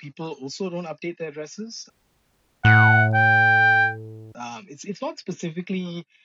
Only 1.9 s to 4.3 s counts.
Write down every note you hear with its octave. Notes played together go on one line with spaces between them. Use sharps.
A2 F#5
G5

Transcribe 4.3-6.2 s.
Um, it's it's not specifically